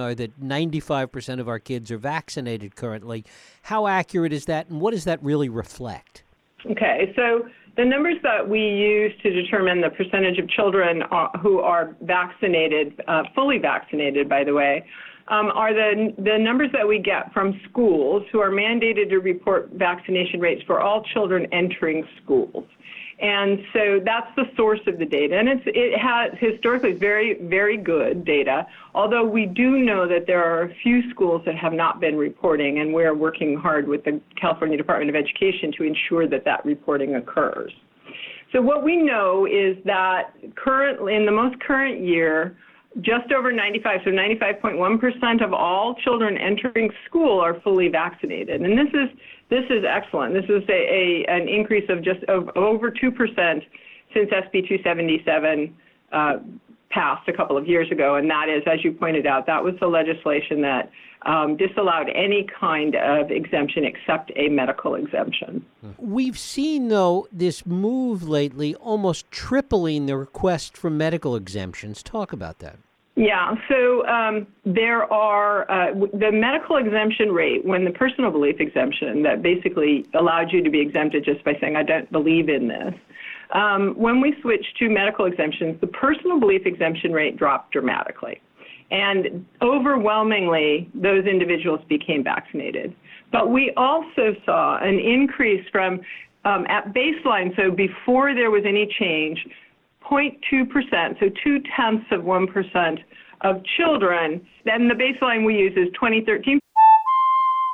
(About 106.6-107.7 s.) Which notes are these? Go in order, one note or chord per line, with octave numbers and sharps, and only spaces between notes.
A5
C6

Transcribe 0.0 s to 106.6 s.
are that 95% of our kids are vaccinated currently. How accurate is that, and what does that really reflect? Okay, so the numbers that we use to determine the percentage of children uh, who are vaccinated, uh, fully vaccinated, by the way, um, are the, the numbers that we get from schools who are mandated to report vaccination rates for all children entering schools. And so that's the source of the data. And it's, it has historically very, very good data, although we do know that there are a few schools that have not been reporting, and we're working hard with the California Department of Education to ensure that that reporting occurs. So what we know is that currently, in the most current year, just over 95, so 95.1% of all children entering school are fully vaccinated. And this is this is excellent. This is a, a an increase of just of over 2% since SB 277 uh, passed a couple of years ago. And that is, as you pointed out, that was the legislation that um, disallowed any kind of exemption except a medical exemption. We've seen, though, this move lately almost tripling the request for medical exemptions. Talk about that. Yeah, so um, there are uh, the medical exemption rate when the personal belief exemption that basically allowed you to be exempted just by saying, I don't believe in this. Um, when we switched to medical exemptions, the personal belief exemption rate dropped dramatically. And overwhelmingly, those individuals became vaccinated. But we also saw an increase from um, at baseline, so before there was any change, 0.2%, so two tenths of 1% of children, then the baseline we use is 2013